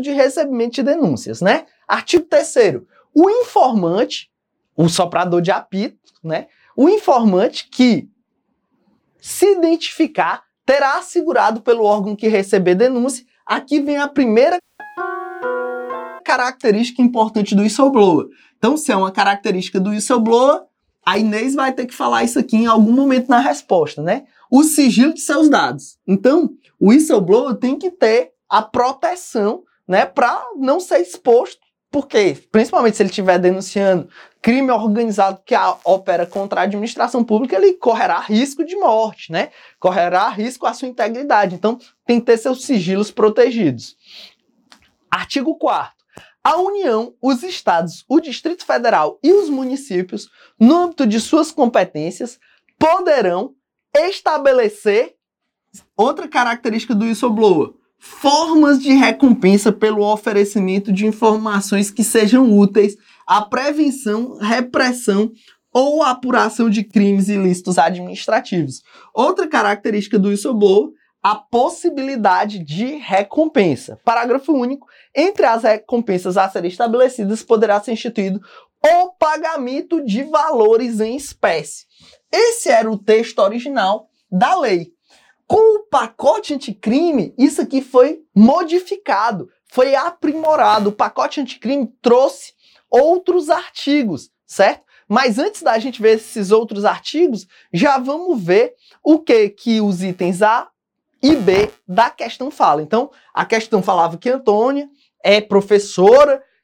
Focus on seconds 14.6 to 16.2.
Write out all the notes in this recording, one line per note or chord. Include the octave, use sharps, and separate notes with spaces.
G#5
F4 F#4
B3 A#4
C5 E5 A5